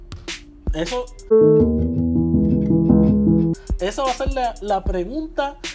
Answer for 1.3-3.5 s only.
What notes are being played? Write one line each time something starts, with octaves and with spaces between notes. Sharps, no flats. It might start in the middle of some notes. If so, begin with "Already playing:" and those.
Already playing: A3
D#3
D#2
E2
E2
E3
C#2
C#2
E3
C#2
C#2
E3